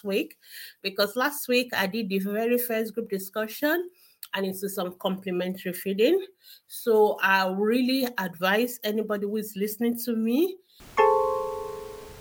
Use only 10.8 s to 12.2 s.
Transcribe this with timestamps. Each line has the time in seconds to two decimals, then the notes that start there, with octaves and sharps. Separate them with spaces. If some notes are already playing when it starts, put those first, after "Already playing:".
10.97 G#4 A4 C5 A5 C6 C#6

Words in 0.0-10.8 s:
week because last week I did the very first group discussion and into some complementary feeding. So I really advise anybody who is listening to me